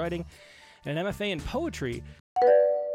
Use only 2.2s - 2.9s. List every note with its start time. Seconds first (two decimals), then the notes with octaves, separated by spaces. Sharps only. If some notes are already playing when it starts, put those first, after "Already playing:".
2.36 F#5
2.42 B4
2.47 D5